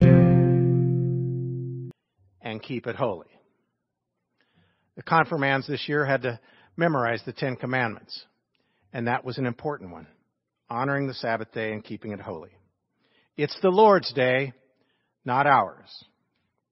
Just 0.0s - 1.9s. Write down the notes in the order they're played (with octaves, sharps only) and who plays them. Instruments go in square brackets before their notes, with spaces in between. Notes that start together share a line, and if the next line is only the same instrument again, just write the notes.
[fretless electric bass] C3 F3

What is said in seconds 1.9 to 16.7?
and keep it holy. The confirmands this year had to memorize the Ten Commandments, and that was an important one. Honoring the Sabbath day and keeping it holy. It's the Lord's day, not ours.